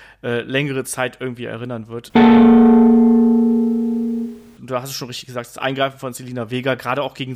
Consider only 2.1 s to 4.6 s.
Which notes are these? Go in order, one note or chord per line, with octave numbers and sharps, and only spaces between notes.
A#3 G#4 A4 F#5 A5